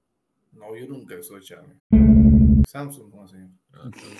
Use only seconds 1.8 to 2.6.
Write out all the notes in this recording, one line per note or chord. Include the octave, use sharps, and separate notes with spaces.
E1 C#2 G#3 A3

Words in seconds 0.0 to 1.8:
No, yo nunca uso Xiaomi.